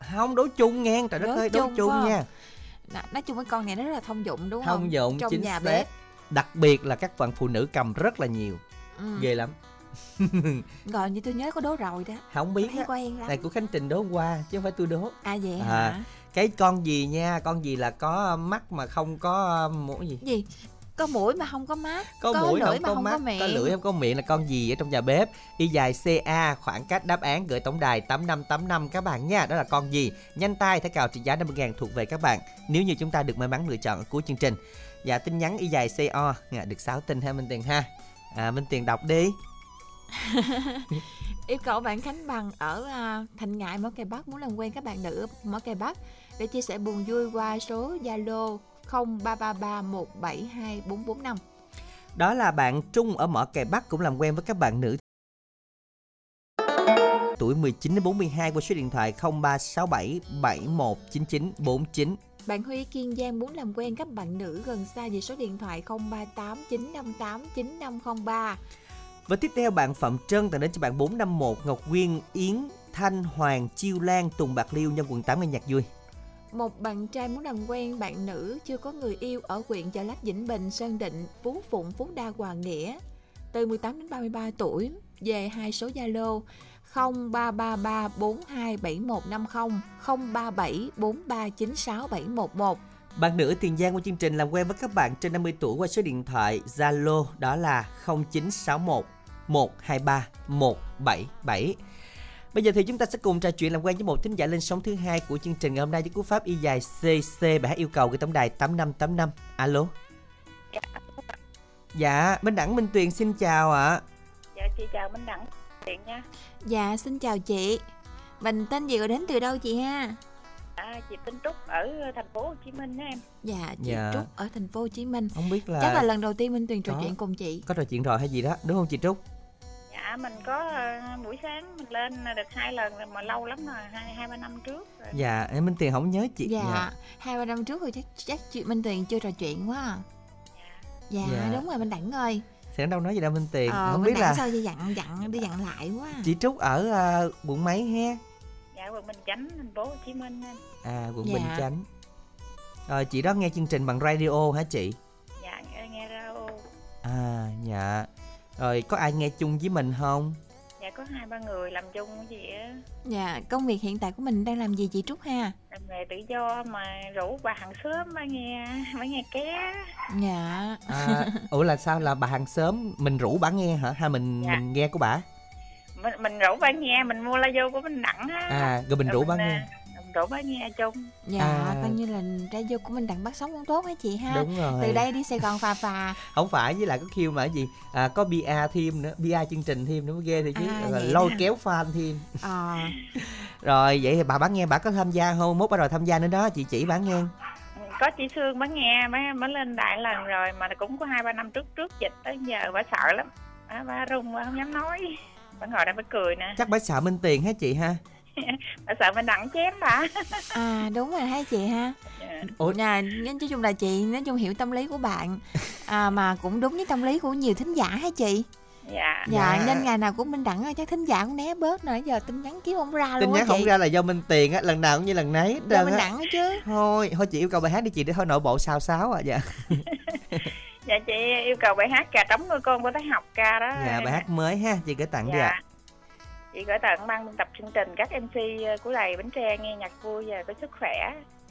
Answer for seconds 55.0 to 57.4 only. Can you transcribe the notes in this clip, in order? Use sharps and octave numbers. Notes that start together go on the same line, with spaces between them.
A4
D4
F#4
A3
A#4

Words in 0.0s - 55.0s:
không đố chung nghe trời đất ơi đố chung chung phải không? nha Nói- nói chung cái con này nó rất là thông dụng đúng không? thông dụng trong chính nhà xác. bếp. Đặc biệt là các bạn phụ nữ cầm rất là nhiều. Ừ. ghê lắm. Rồi như tôi nhớ có đố rồi đó. Không biết á này của khánh trình đố qua chứ không phải tôi đố. À vậy À, hả? cái con gì nha con gì là có mắt mà không có mũi gì? Gì có mũi mà không có mắt. Có, mũi lưỡi không có không mắt có miệng. có lưỡi không có miệng là con gì ở trong nhà bếp? Y dài ca khoảng cách đáp án gửi tổng đài tám năm tám năm các bạn nha. Đó là con gì? Nhanh tay thẻ cào trị giá 50 ngàn thuộc về các bạn. Nếu như chúng ta được may mắn lựa chọn ở cuối chương trình. Dạ tin nhắn y dài co dạ, được 6 tin ha minh tiền ha. À, minh tiền đọc đi. Yêu cầu bạn Khánh Bằng ở à, Thành Ngại Mỏ Cày Bắc muốn làm quen các bạn nữ Mỏ Cày Bắc để chia sẻ buồn vui qua số Zalo 0333172445. Đó là bạn Trung ở Mỏ Cày Bắc cũng làm quen với các bạn nữ